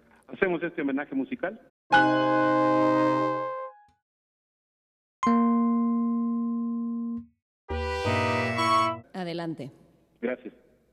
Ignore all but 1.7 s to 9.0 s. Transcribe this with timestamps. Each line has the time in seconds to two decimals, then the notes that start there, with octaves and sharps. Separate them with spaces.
1.92 C3 D#4 C5 G#5 F#6
5.23 A#3 C6
7.70 D#2 G4 B4
8.05 G2 A#2 D#4 E5
8.58 E4 C#6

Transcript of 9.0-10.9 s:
Adelante. Gracias.